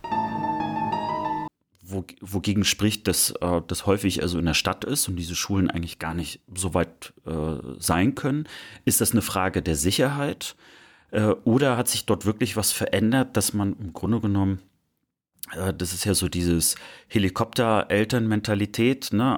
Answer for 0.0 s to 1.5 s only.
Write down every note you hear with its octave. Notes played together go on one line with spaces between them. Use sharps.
A#5
A1 A5
A5
D#3
A5
A1 G#5
A5
G#2
A#5
D#3 B5
A5